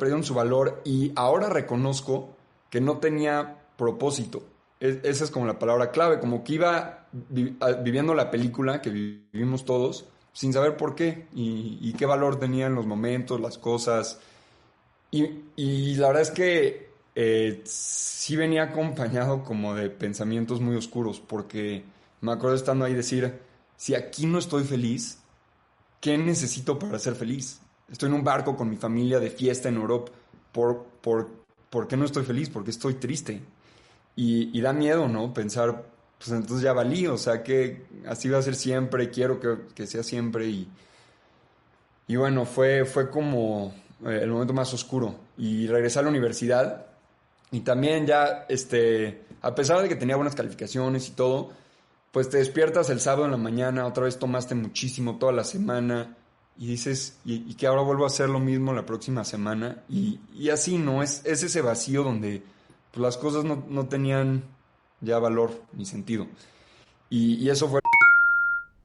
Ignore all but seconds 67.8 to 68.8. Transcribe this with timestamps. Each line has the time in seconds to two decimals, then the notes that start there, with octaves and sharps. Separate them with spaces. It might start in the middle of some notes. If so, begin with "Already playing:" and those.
67.85 A#5
67.93 C#7
68.01 F6